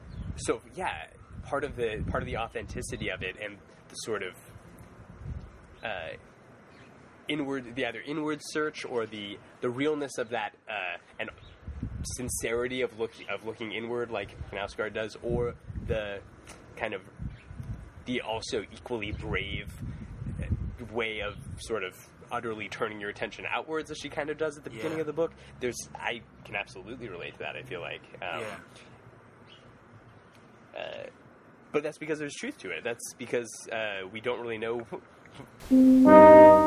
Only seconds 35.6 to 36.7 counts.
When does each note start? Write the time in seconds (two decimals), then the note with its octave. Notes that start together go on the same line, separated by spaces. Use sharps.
35.71 C4
36.06 G2 D#4